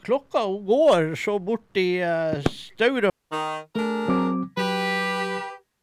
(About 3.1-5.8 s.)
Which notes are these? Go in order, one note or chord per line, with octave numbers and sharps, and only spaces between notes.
D#3
A3 D4 G#4 A#4
F#3 C4 D6
F#3 G4 B4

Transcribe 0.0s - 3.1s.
klokka går så borti uh, staur